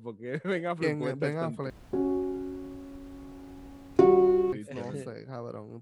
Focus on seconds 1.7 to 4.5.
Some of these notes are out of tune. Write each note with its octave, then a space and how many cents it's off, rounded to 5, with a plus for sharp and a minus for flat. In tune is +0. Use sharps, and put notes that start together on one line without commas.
C#4 -5 F#4 +0
G3 -35 F#4 -25